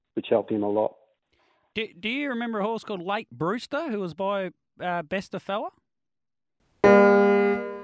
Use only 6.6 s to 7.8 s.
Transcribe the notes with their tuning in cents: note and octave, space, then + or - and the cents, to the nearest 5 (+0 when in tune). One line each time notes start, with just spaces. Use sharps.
G3 +45 A#3 +30